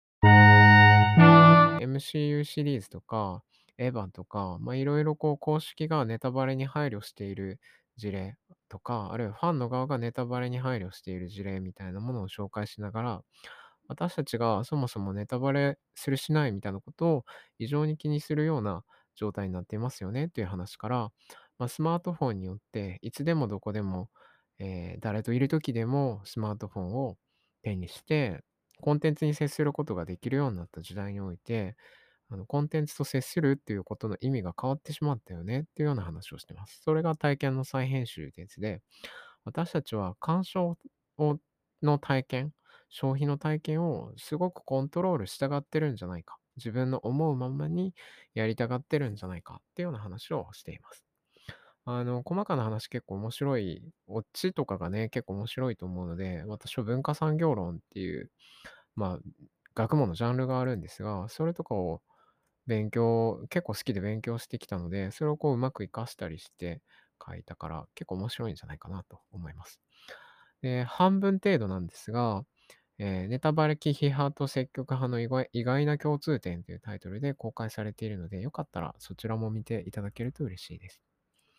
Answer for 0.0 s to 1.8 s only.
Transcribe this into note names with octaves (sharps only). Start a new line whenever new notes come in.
G#2 F#5 A#5
E3 D4